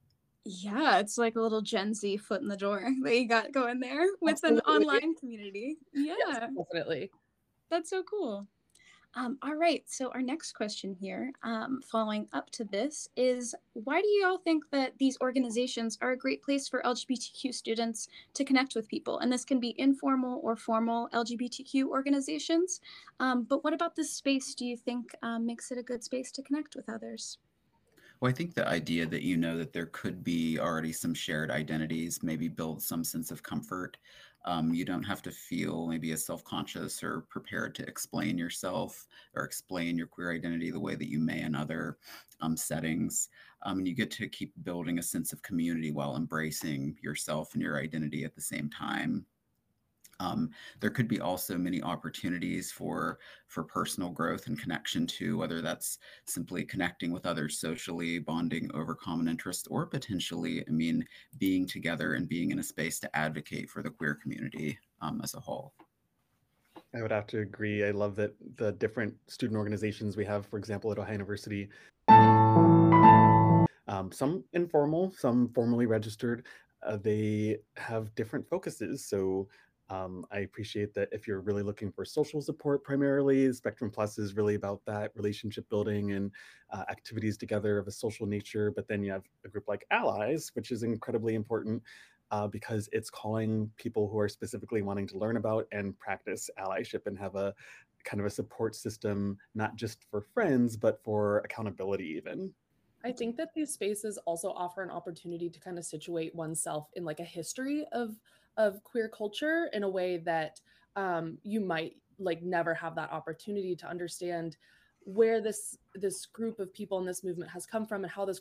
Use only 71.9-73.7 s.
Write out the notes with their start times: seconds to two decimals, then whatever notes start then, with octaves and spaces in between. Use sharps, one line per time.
72.08 A2 A5
72.56 E3
72.92 B5
73.03 A2 A5
73.50 E3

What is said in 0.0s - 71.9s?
Yeah it's like a little gen z foot in the door that you got going there with Absolutely. an online community. Yeah. yes, definitely. That's so cool Um, all right. So our next question here, um, following up to this, is why do you all think that these organizations are a great place for LGBTQ students to connect with people? And this can be informal or formal LGBTQ organizations. Um, but what about this space do you think um, makes it a good space to connect with others? Well, I think the idea that you know that there could be already some shared identities maybe builds some sense of comfort. Um, you don't have to feel maybe as self conscious or prepared to explain yourself or explain your queer identity the way that you may in other um, settings. Um, and you get to keep building a sense of community while embracing yourself and your identity at the same time. Um, there could be also many opportunities for for personal growth and connection to whether that's simply connecting with others socially, bonding over common interests, or potentially, I mean, being together and being in a space to advocate for the queer community um, as a whole. I would have to agree. I love that the different student organizations we have, for example, at Ohio University,